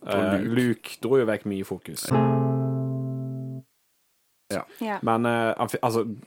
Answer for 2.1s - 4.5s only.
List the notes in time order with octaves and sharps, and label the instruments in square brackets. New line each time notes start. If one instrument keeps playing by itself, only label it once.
[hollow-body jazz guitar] C3 A3 G#4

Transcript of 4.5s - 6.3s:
Ja. Ja. Men uh, altså,